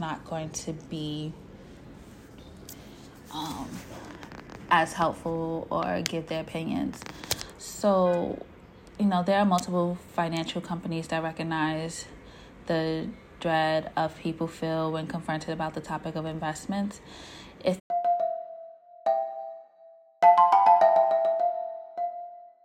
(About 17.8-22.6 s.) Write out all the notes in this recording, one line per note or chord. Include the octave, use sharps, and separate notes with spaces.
F5
F5
E5
E5 G5
F5 A5
A5 C6
G5 B5
F5 A5
E5 G5
E5 G5
E5
E5
F5
F5